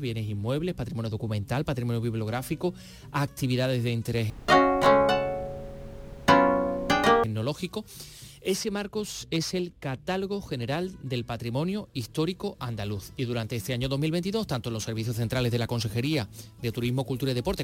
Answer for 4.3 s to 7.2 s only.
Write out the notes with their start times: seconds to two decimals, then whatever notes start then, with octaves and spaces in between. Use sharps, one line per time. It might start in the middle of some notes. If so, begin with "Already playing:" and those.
4.48 C#4 F#4 D#5 F5
4.81 C#3 G#3 A3 C#4
5.09 F#5 A5
6.28 F#3 B3 C#4 E4 F4
6.90 D4 G#4 G5
7.04 A#3 G4 D#5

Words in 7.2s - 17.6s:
etnológico. Ese Marcos es el catálogo general del patrimonio histórico andaluz y durante este año 2022, tanto en los servicios centrales de la Consejería de Turismo, Cultura y Deporte